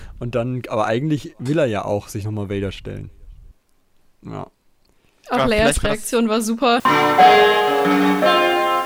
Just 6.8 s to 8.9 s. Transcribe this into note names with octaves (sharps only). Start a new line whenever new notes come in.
A#2 D3 C6
G#3 A#3 G#4 D5 F#5
C#3
F#2
C4 F4 D#5